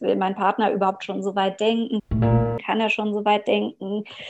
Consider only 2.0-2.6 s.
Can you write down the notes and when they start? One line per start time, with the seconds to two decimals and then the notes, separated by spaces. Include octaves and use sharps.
2.11 A2
2.22 A#2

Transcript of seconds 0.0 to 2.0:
Will mein Partner überhaupt schon so weit denken?